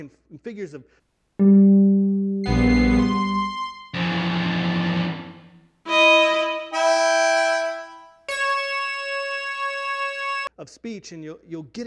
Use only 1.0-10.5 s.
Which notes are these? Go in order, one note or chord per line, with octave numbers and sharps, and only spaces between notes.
G3
A#1 B3 C7
C6
F2 E3
E4 D#5
E4 G5
C#5 E7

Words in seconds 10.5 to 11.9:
of speech, and you'll, you'll get